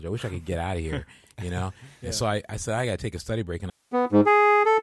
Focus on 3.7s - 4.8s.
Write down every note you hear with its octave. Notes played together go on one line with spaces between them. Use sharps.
B3
G#2
G#4
A4